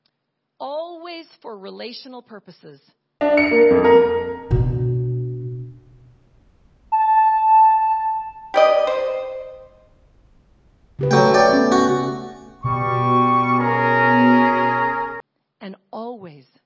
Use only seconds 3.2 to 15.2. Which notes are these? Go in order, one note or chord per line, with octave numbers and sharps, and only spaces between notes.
D4
C#7
A#3
F2
A#4
B2 D4
A5
G4 D5 D#5
C5
C#3 G4 B4
F#3 A3 A4 G5
D5 G5
B3 C#4
F#4
B2 G3 C#6
C#4 G#4 A#4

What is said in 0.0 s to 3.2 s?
always for relational purposes